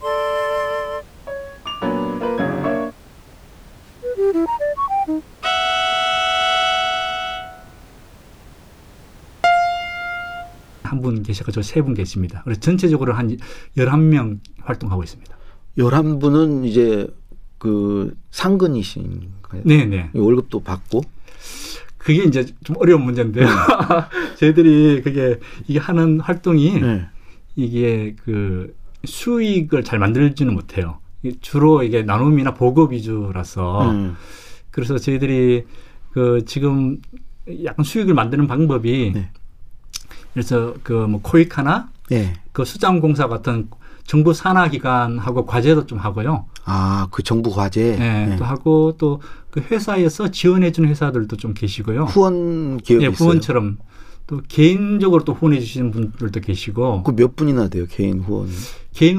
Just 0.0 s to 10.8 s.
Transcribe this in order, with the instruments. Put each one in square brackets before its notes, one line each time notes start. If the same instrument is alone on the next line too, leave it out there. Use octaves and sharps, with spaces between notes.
[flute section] A4 D5 C6
[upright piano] C#5
D6 F7
A#2 F#3 A#3 B3 D4
A#3 F4 A#4 B4
G1 E2 C#3 F#3 G#6
A#3 D4 C#5 E5 C#6
[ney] B4
G4
E4
A#5
D5
C#6
G5
D#4
[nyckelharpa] E5 F#5
[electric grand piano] F5